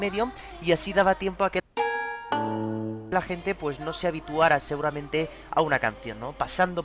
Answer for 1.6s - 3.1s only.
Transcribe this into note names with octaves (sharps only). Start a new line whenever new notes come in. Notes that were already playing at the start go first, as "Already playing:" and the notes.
A#4 G#5
A2 D4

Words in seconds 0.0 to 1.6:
medio, y así daba tiempo a que